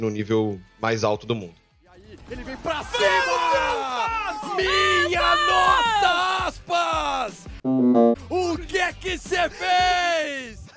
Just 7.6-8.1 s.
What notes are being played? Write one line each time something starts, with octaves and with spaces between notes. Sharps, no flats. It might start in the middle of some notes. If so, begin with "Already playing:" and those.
C3
B2
A#2